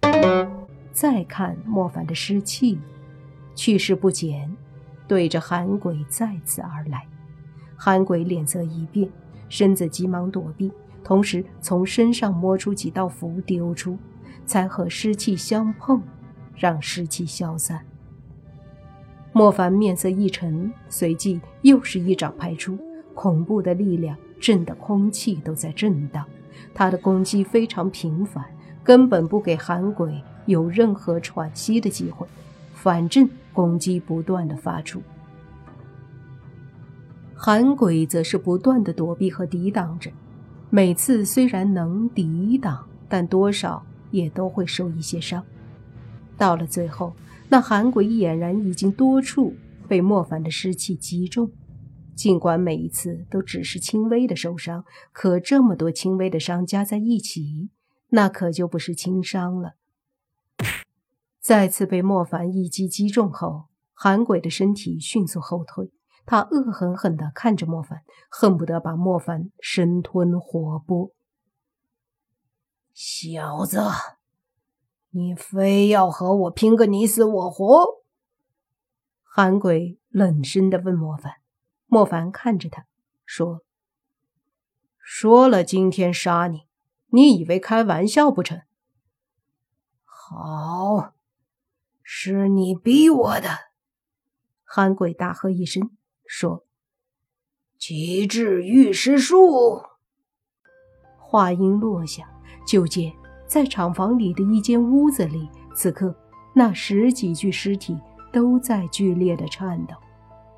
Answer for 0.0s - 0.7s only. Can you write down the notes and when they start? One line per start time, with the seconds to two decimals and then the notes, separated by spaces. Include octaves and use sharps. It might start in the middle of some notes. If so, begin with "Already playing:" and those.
0.03 D4
0.13 D#4
0.23 F#3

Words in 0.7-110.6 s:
再看莫凡的湿气，去势不减，对着韩鬼再次而来。韩鬼脸色一变，身子急忙躲避，同时从身上摸出几道符丢出，才和湿气相碰，让湿气消散。莫凡面色一沉，随即又是一掌拍出，恐怖的力量震得空气都在震荡。他的攻击非常频繁，根本不给韩鬼。有任何喘息的机会，反正攻击不断的发出。韩鬼则是不断的躲避和抵挡着，每次虽然能抵挡，但多少也都会受一些伤。到了最后，那韩鬼俨然已经多处被莫凡的尸气击中，尽管每一次都只是轻微的受伤，可这么多轻微的伤加在一起，那可就不是轻伤了。再次被莫凡一击击中后，韩鬼的身体迅速后退。他恶狠狠地看着莫凡，恨不得把莫凡生吞活剥。小子，你非要和我拼个你死我活？韩鬼冷声地问莫凡。莫凡看着他，说：“说了今天杀你，你以为开玩笑不成？好。”是你逼我的！韩鬼大喝一声，说：“极致御尸术！”话音落下，就见在厂房里的一间屋子里，此刻那十几具尸体都在剧烈的颤抖。